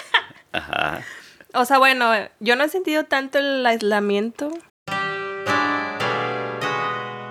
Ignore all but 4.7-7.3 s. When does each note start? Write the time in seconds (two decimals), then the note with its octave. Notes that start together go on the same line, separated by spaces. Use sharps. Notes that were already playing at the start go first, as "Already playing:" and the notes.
4.88 G3 G4
5.46 F#3 G#3 D4 E4 D5
6.00 B2 G3 A3 G#4 D5 F5
6.61 G#3 F#4 B4 D#5